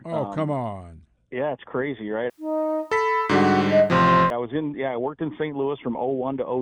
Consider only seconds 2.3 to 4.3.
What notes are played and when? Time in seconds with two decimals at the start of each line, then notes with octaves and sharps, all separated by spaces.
2.39 D#4
2.91 A4 B5 B6
3.29 G#2 D3 G3 F#4
3.71 D#5
3.90 A1 C3 F3 C5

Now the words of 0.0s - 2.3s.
Oh, Um, come on. Yeah, it's crazy, right?